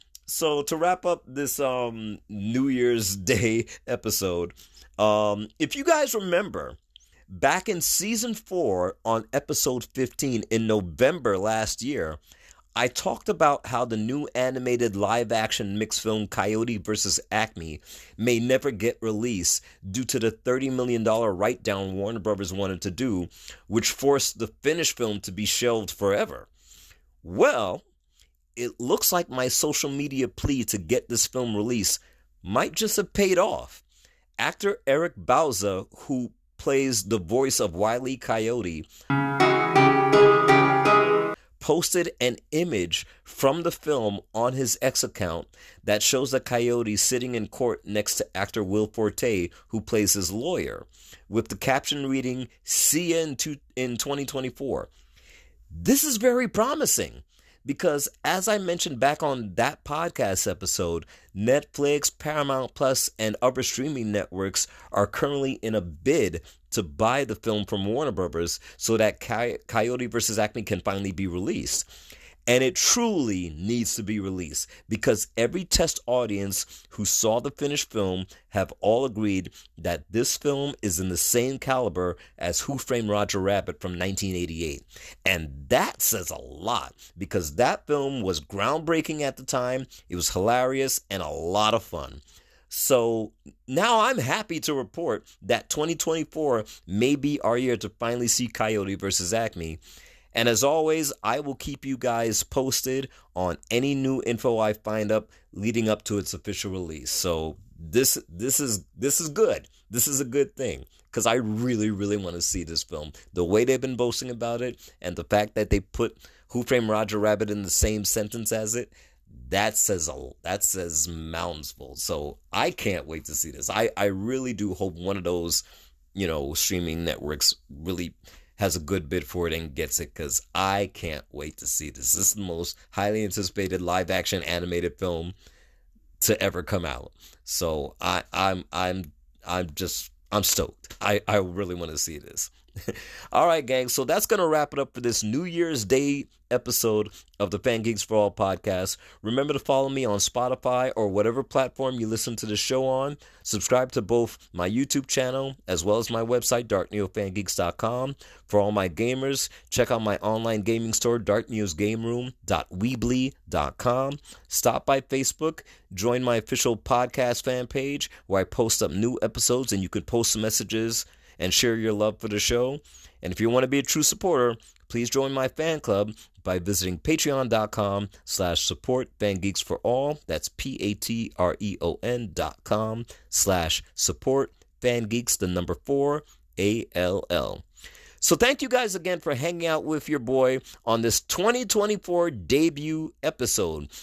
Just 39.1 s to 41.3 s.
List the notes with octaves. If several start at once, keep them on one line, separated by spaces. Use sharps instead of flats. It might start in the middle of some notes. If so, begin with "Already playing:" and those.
Already playing: C#3
E3 G#3 F#4
C#3 G4
E3 G#3 G#4
C#3 G4
E3 G#3 G#4